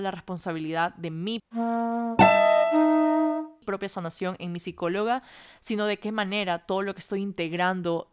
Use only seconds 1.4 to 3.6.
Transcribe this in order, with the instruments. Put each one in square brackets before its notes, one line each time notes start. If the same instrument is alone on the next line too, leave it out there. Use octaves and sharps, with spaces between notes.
[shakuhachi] A#3
[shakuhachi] D#5 [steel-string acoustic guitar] E5 F#5 A5
[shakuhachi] D#4